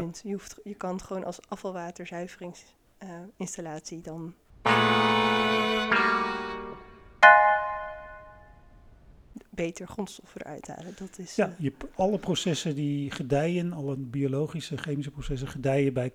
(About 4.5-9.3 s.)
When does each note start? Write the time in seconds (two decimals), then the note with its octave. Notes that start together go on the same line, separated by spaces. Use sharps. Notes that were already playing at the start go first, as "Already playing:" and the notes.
4.66 A#2 G#3 A3 B4 F#5
5.91 G3 A#3 D#4 F#4
7.23 D#5 F5 G#5 C6 F#6 A6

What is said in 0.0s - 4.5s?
punt. Je, hoeft, je kan gewoon als afvalwaterzuiveringsinstallatie dan